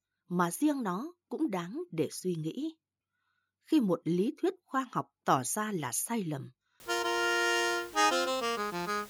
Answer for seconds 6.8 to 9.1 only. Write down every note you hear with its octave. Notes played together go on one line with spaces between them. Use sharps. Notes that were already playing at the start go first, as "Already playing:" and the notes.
F4 A#4
F4 A#4
D#4 G#4
C4 F4
C4
A#3
G#3
F3
G#3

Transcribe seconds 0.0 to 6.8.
mà riêng nó cũng đáng để suy nghĩ. Khi một lý thuyết khoa học tỏ ra là sai lầm,